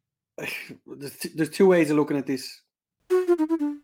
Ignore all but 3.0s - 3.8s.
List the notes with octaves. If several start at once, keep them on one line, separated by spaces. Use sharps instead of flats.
F#4
F4
D#4
E4
D4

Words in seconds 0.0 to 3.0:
there's, there's two ways of looking at this.